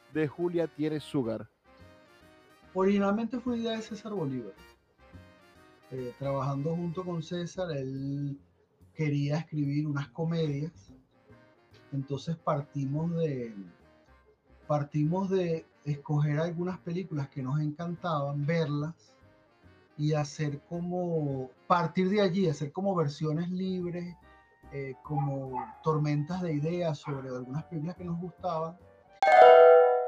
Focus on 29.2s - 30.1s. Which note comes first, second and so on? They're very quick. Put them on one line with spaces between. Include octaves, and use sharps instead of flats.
G5 D#5 F#5 E5 B4